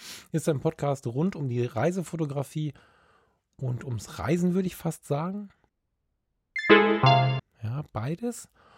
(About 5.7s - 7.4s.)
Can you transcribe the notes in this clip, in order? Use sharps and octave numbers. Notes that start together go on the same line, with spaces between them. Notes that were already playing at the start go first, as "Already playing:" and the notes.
A6 C7
G#3 E4 G#4 A4
C3 F5